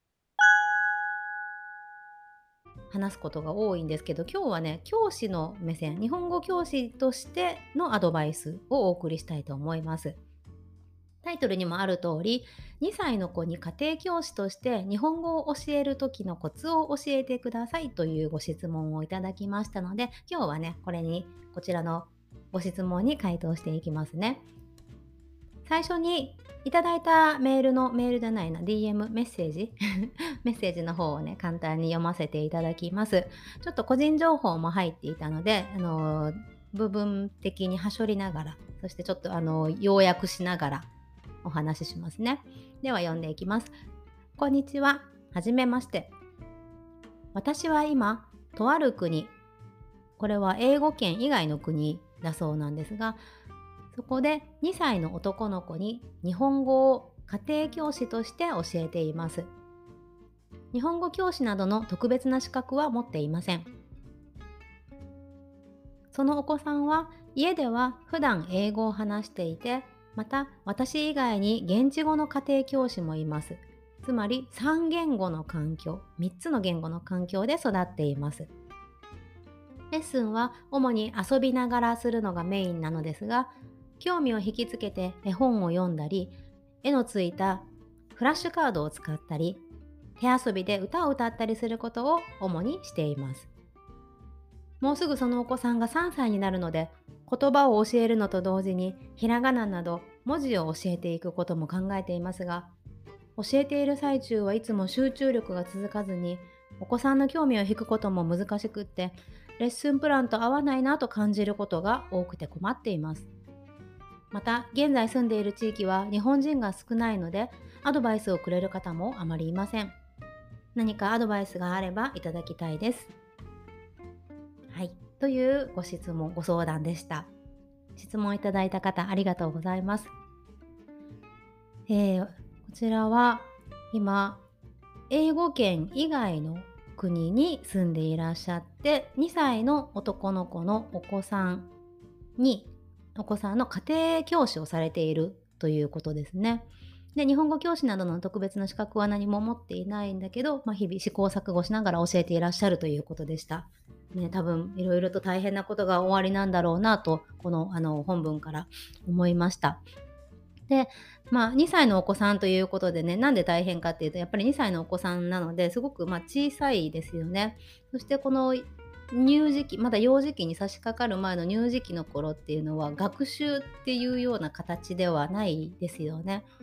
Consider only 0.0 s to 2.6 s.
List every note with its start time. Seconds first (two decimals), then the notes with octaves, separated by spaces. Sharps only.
0.39 G#5 F#6 G#6